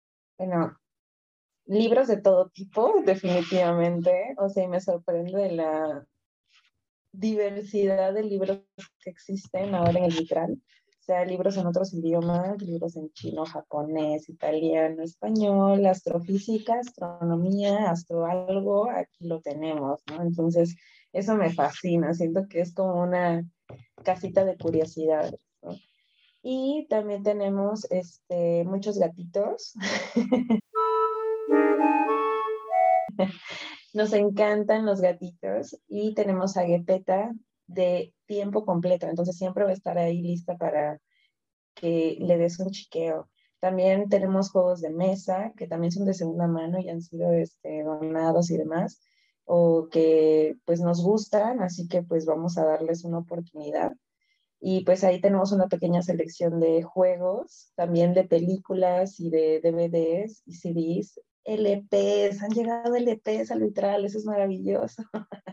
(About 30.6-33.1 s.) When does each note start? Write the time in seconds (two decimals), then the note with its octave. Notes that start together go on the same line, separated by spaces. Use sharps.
30.75 A4 B5 E6
31.11 A4
31.48 D4 D#4 G#4 A#4
31.78 D4 D#4 G#5 A5
32.07 A4 C#6
32.70 E5 F#5